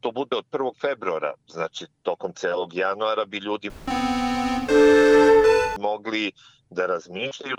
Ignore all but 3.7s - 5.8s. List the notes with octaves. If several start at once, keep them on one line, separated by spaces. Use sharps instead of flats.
B3 C4
D4 A4 C5
B4 A5